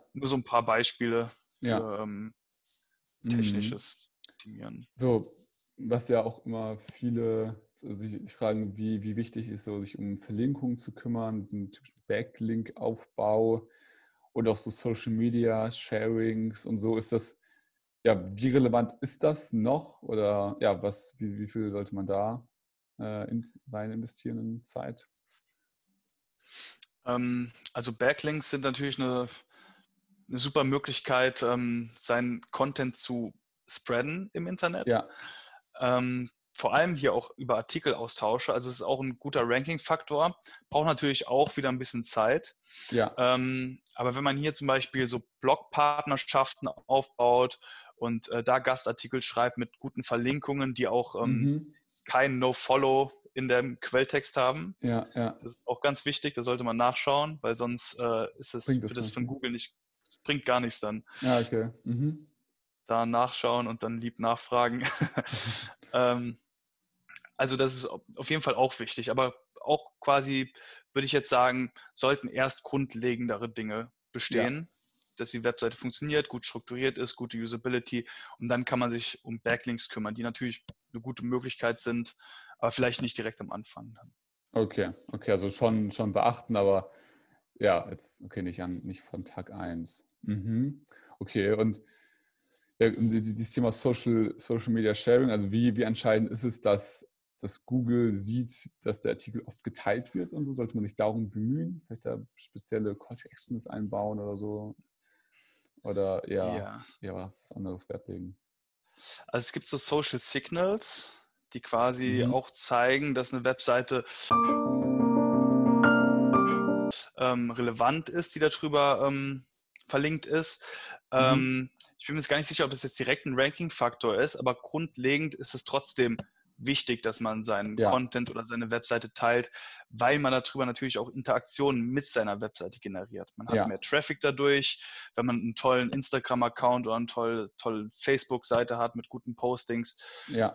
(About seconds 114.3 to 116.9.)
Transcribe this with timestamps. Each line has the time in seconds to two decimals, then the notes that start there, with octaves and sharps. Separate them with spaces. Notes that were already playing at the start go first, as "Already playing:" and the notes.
114.31 A#3 D6
114.49 D4
114.66 C3
114.82 C3
114.99 A#3
115.16 D4
115.33 C3
115.50 C3
115.66 A#3
115.83 D4 F6
116.00 C3
116.18 C3
116.33 G3 D6
116.51 A#3
116.68 D4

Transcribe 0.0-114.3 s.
Nur so ein paar Beispiele für ja. ähm, technisches mhm. Optimieren. So, was ja auch immer viele sich fragen, wie, wie wichtig ist so, sich um Verlinkungen zu kümmern, diesen typischen Backlink-Aufbau und auch so Social Media, Sharings und so. Ist das, ja, wie relevant ist das noch? Oder ja, was, wie, wie viel sollte man da äh, in, rein investieren in Zeit? Ähm, also Backlinks sind natürlich eine, eine super Möglichkeit, ähm, seinen Content zu spreaden im Internet. Ja. Ähm, vor allem hier auch über Artikelaustausche. Also es ist auch ein guter Ranking-Faktor. Braucht natürlich auch wieder ein bisschen Zeit. Ja. Ähm, aber wenn man hier zum Beispiel so Blogpartnerschaften aufbaut und äh, da Gastartikel schreibt mit guten Verlinkungen, die auch ähm, mhm. kein No-Follow in dem Quelltext haben. Ja, ja. Das ist auch ganz wichtig, da sollte man nachschauen, weil sonst äh, ist es, wird es von Google nicht, bringt gar nichts dann. Ja, okay. Mhm. Da nachschauen und dann lieb nachfragen. ähm, also das ist auf jeden Fall auch wichtig, aber auch quasi, würde ich jetzt sagen, sollten erst grundlegendere Dinge bestehen. Ja dass die Webseite funktioniert, gut strukturiert ist, gute Usability und dann kann man sich um Backlinks kümmern, die natürlich eine gute Möglichkeit sind, aber vielleicht nicht direkt am Anfang. Okay, okay, also schon, schon beachten, aber ja, jetzt, okay, nicht, an, nicht von Tag 1. Mhm. Okay, und dieses Thema Social, Social Media Sharing, also wie, wie entscheidend ist es, dass, dass Google sieht, dass der Artikel oft geteilt wird und so? Sollte man sich darum bemühen, vielleicht da spezielle Call to Actions einbauen oder so? Oder eher, ja. eher was anderes Wert legen? Also es gibt so Social Signals, die quasi mhm. auch zeigen, dass eine Webseite